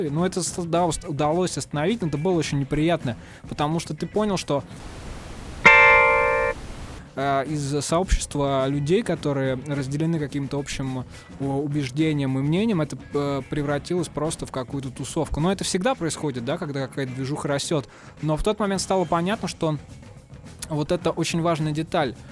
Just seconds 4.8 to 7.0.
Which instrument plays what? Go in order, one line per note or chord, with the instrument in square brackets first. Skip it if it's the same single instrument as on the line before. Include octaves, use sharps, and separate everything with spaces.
[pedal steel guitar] A#4 C5 D5 A5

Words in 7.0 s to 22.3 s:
э, из сообщества людей, которые разделены каким-то общим убеждением и мнением, это э, превратилось просто в какую-то тусовку. Но это всегда происходит, да, когда какая-то движуха растет. Но в тот момент стало понятно, что вот это очень важная деталь.